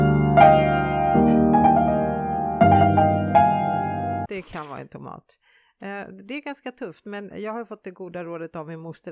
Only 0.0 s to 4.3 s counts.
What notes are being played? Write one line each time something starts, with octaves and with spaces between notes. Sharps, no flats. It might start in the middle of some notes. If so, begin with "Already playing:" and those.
Already playing: D2 D3 G3 F5
F5
D#5 G5
D#2 D#3 G3 A#3
G#5
G5
F5
D#5
G1 G2 D#3 G3 F5
G5
F5
D#5 G5
F5 G#5